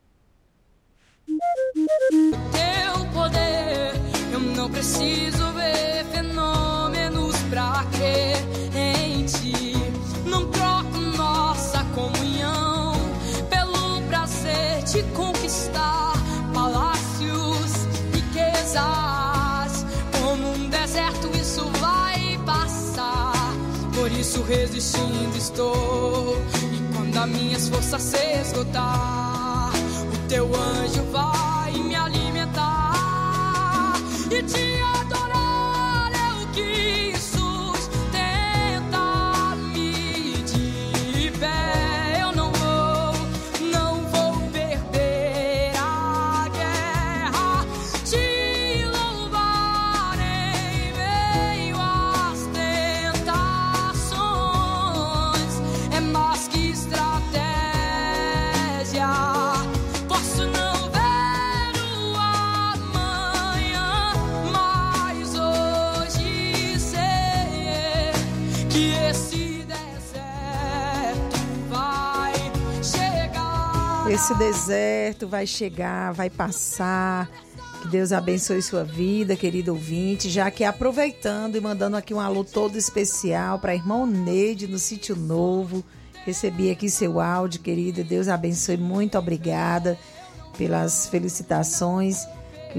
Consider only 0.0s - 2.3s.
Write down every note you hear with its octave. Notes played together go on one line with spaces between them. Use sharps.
D#4
F5
C5
D#4
D#5
C5
D#4